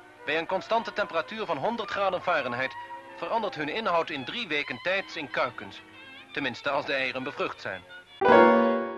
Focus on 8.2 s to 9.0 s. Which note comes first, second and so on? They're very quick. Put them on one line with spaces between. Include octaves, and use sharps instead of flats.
G4 B4 A#3 C#5 F4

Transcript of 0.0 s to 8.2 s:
Bij een constante temperatuur van 100 graden Fahrenheit verandert hun inhoud in drie weken tijd in kuikens. Tenminste als de eieren bevrucht zijn.